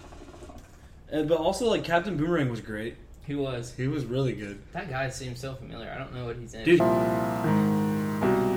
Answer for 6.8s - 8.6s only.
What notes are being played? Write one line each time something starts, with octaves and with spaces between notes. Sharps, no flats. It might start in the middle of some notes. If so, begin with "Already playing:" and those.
Already playing: C2 A#2 F3 E4
G#2 D#3
C2 B2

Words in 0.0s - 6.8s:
And, but also, like Captain Boomerang was great. He was. He was really good, That guy seems so familiar. I don't know what he's in. dude.